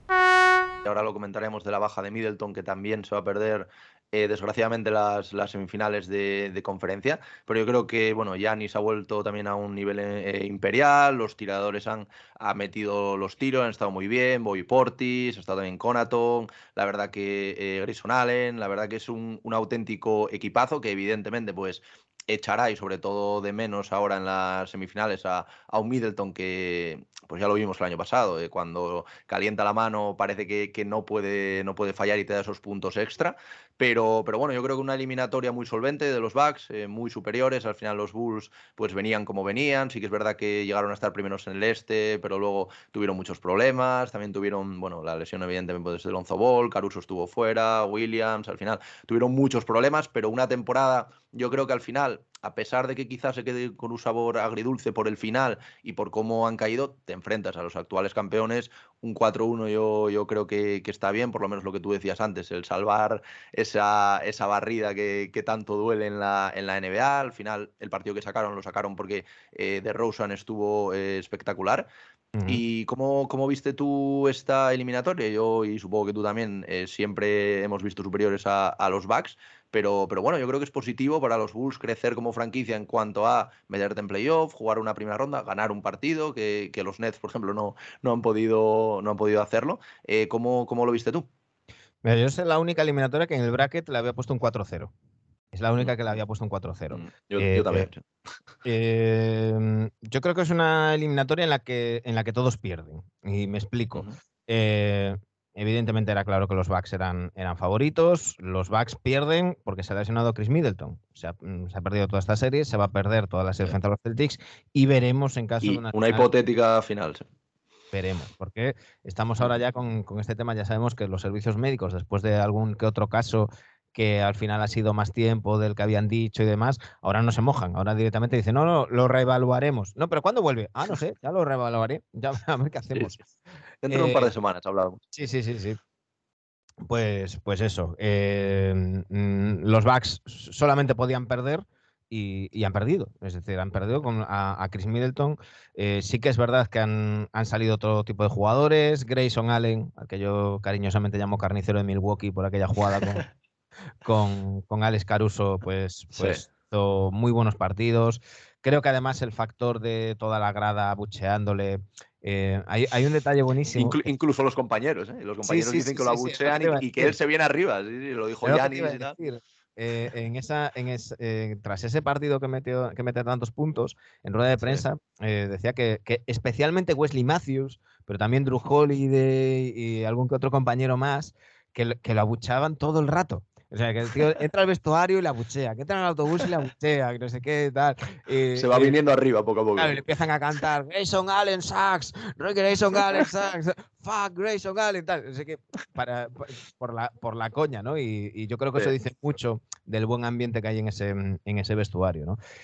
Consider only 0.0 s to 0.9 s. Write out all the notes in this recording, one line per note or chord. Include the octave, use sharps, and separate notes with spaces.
F#4